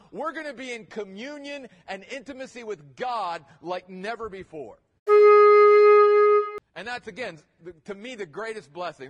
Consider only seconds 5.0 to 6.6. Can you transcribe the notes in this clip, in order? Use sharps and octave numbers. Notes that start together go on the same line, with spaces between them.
G#4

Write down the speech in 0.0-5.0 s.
We're going to be in communion and intimacy with God like never before.